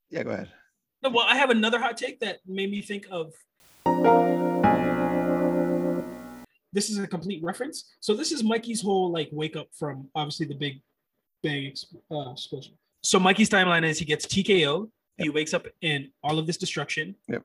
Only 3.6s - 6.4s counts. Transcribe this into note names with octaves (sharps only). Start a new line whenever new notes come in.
F3 C4 D4 A#5
A#4 F5 A#5
B1 G#5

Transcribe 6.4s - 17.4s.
this is a complete reference. So this is Mikey's whole like wake up from obviously the big bang uh, explosion. So Mikey's timeline is he gets TKO, he wakes up in all of this destruction, Yep.